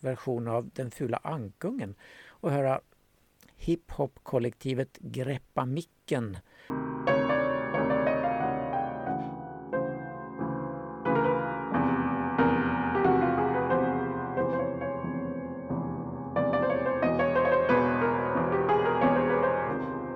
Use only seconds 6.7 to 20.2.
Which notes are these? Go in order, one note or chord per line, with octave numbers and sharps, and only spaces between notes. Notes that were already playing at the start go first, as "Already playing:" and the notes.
Already playing: D2 C3 D#3
D2 C3 D#3 C#5
D5
D2 C3 D#3 C#5
D5
D#5
F5
D2 C3 D#3 F#5
G5
D2 C#3 E3 F#5
D2 C#3 E3 C5
D2 C#3 E3
D2 C#3 E3 B4
A#4
B4
F1 E2 C3
F1 E2 C3 A#4
G4
F1 E2 C3 F#4
F4
G#4
B4
F1 E2 C3 C5
F1 E2 C3 E3 C5
C5
C#5
C#5
F1 E2 C3 E3
F1 E2 C3 E3
F1 E2 C3 E3 D5
D5
C5
C#5
C5
E1 E2 B2 D#5
C#5
C5
C#5
C5
E1 E2 B2 B4
A#4
E1 E2 B2
G4
G#4
A#4
E1 E2 B2 C#5
C5
B4
C5
C#2 C3 D#3